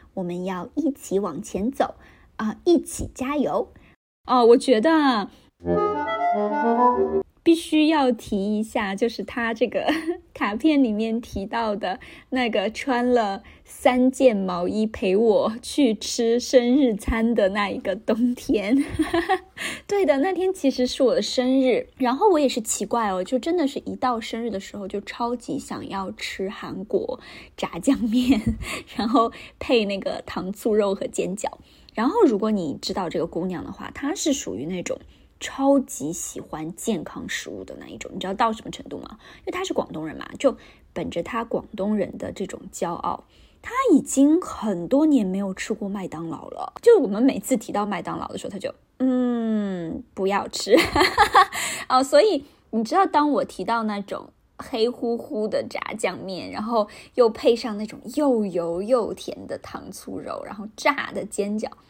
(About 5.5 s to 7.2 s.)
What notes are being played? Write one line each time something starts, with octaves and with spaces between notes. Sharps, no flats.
F2
G#4
D4
E5
F5
G#3
D4
A#3
B3
D#2
D#2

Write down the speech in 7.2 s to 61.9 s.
必须要提一下，就是他这个卡片里面提到的那个穿了三件毛衣陪我去吃生日餐的那一个冬天。对的，那天其实是我的生日，然后我也是奇怪哦，就真的是一到生日的时候就超级想要吃韩国炸酱面，然后配那个糖醋肉和煎饺。然后如果你知道这个姑娘的话，她是属于那种。超级喜欢健康食物的那一种，你知道到什么程度吗？因为他是广东人嘛，就本着他广东人的这种骄傲，他已经很多年没有吃过麦当劳了。就我们每次提到麦当劳的时候，他就嗯不要吃哦。所以你知道，当我提到那种黑乎乎的炸酱面，然后又配上那种又油又甜的糖醋肉，然后炸的煎饺，